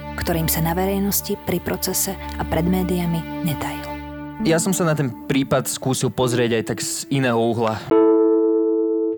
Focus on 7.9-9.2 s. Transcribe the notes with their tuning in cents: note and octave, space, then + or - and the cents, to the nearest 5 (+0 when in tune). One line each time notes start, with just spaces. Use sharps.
E4 +0 A4 +0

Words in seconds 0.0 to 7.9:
ktorým sa na verejnosti, pri procese a pred médiami netajil. Ja som sa na ten prípad skúsil pozrieť aj tak z iného uhla.